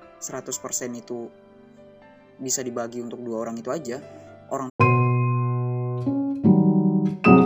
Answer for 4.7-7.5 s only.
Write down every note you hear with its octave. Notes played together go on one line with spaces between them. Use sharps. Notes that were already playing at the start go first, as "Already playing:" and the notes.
B2 F#4 C6 D#7
C#4
D#3 F#3 G3
C2 F#3 G3 G#4 D#6 E7